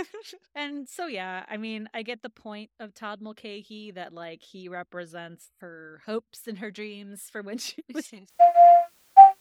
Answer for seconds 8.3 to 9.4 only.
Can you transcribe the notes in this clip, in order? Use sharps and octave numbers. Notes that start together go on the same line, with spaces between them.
F5
F5
G5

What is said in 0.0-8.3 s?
and so yeah, I mean, I get the point of Todd Mulcahy that like he represents her hopes and her dreams for when she was